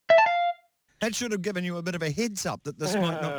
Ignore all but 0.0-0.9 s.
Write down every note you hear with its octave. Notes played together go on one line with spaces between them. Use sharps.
E5
A5
F5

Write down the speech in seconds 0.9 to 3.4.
That should have given you a bit of a heads up that this might not